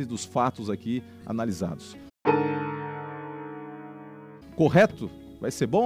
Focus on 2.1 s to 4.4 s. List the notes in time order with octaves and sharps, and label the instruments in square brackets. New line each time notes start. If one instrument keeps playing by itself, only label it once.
[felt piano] G#2 D3 A4 A#4 A5 D#7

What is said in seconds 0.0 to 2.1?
dos fatos aqui analisados.